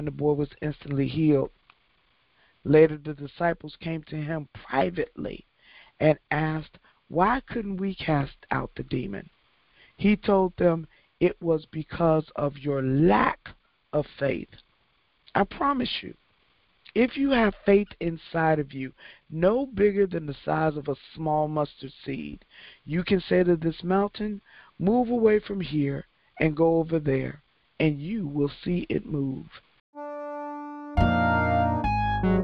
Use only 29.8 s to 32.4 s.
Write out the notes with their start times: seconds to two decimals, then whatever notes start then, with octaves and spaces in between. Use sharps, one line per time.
29.96 D4
30.97 F2 A#2 A#3 D4 D#4 F5
31.84 G#1 G#5
32.23 G2 F#3 G#3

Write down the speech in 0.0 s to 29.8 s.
and the boy was instantly healed. Later, the disciples came to him privately and asked, Why couldn't we cast out the demon? He told them it was because of your lack of faith. I promise you, if you have faith inside of you, no bigger than the size of a small mustard seed, you can say to this mountain, Move away from here and go over there, and you will see it move.